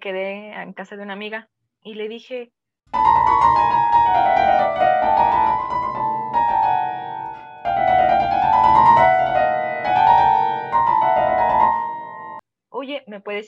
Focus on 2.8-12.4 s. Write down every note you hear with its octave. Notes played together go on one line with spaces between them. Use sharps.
A5 B5
A#5 C6
A5 B5
B5 C#6
A#5 C6
G#5 A#5
G#5 A#5
G#5 A#5
F#5
F5 G5
E5 F#5
F5 G5
F#5
D#5 F5
D5 E5
F#5
D#5 F5
G5 A5
G#5 A#5
A5 B5
B5
C6
B5
C6
A5 B5
G#5 A#5
G5 A5
F#5 G#5
F5 G5
E5 F#5
E5 F#5
D#5 F5
F5 G5
F5 G5
F#5 G#5
G5 A5
A5 B5
A5 B5
A#5 C6
A#5 C6
E5 F#5
F5
F#5
D#5 F5
F#5 G#5
G5 A5
G#5 A#5
G5 A5
A#5 C6
A5 B5
E5 F#5
D#5 F5
E5 F#5
G#5 A#5
A5 B5
A#5 C6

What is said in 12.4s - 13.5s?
oye, ¿me puedes